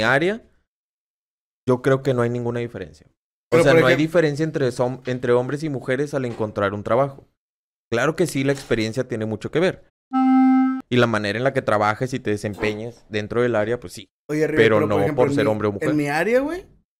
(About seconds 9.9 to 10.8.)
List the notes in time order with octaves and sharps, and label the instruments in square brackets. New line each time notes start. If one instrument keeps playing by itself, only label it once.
[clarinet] C4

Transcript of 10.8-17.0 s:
Y la manera en la que trabajes y te desempeñes dentro del área, pues sí. Oye, Pero no por ser mi- hombre o mujer. En mi área, güey,